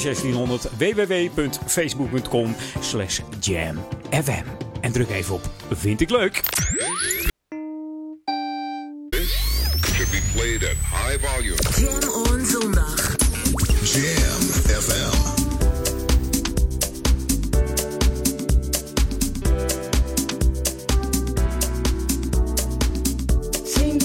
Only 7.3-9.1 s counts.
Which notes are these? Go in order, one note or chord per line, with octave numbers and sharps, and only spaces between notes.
D#4
D4 G5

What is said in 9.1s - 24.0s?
This should be played at high volume. Jam on zondag. Jam FM. Seems